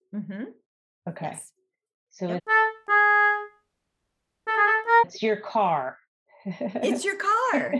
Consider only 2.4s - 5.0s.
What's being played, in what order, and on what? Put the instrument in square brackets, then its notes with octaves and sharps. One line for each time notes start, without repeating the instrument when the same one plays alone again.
[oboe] A4
G#4
A4
G#4
A4
A#4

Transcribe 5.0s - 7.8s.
it's your car. it's your car.